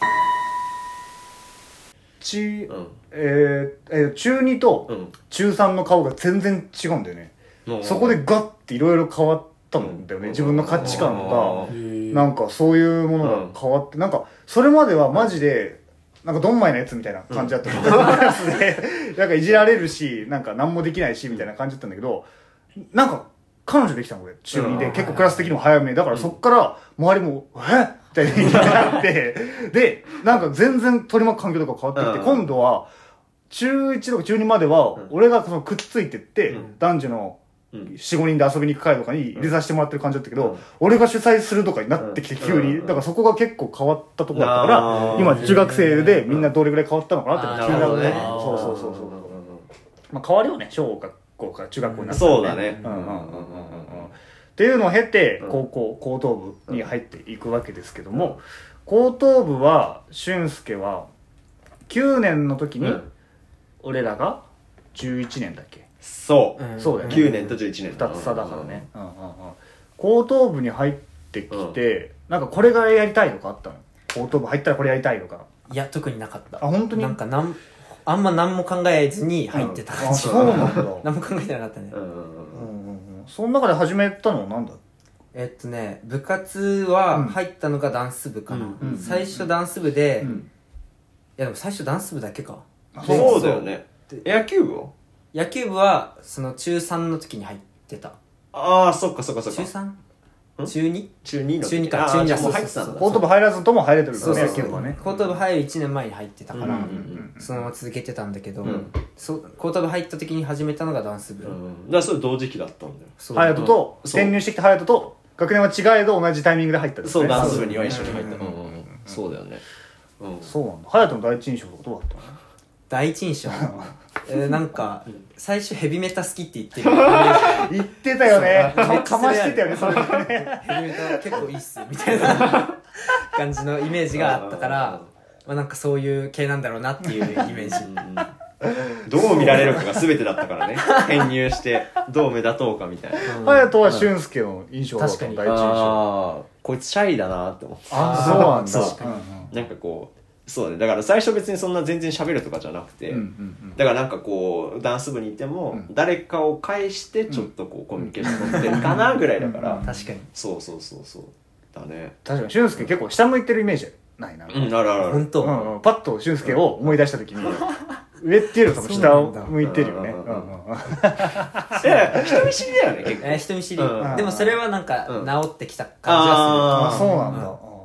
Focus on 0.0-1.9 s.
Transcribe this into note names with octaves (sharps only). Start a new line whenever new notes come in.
B5 A#6